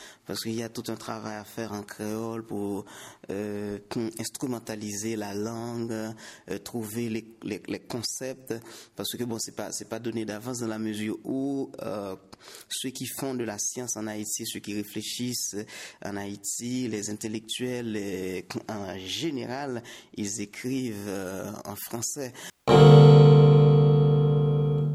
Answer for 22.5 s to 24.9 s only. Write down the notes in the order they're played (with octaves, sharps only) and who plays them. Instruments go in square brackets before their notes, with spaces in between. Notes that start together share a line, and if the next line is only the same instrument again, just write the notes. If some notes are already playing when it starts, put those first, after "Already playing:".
[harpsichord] C2 A#2 D3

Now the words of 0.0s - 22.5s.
parce qu'il y a tout un travail à faire en créole pour euh, instrumentaliser la langue, euh, trouver les, les, les, concepts, parce que bon, c'est pas c'est pas donné d'avance dans la mesure où euh, ceux qui font de la science en Haïti, ceux qui réfléchissent en Haïti, les intellectuels en général ils écrivent euh, en français.